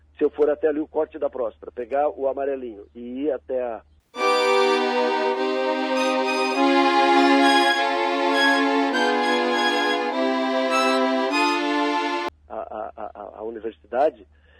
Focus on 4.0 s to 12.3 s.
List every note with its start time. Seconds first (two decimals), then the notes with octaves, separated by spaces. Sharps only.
4.17 B3 D#4 G4 D6
5.37 C4 D#4 G4
5.96 D#6
6.26 D#6
6.55 C#4 F4 G#4
7.16 A6
7.45 G#6
7.75 C#4 F4 A4
8.33 G#6
8.93 B3 D4 F4 G#4 G6
9.23 G#6
9.53 G#6
10.13 C4 E4 G4
10.71 E6
11.31 D4 F4 A4 D#6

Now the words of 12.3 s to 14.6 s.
a, a, a universidade,